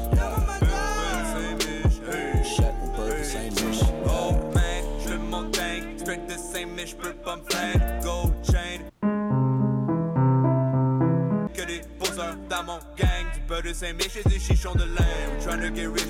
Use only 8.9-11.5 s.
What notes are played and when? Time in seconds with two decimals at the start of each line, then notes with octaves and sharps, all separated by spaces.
9.03 G#3
9.30 C3
9.60 G#3
9.88 E3
10.16 C3
10.44 E4
10.73 C3
11.01 E3
11.30 G#3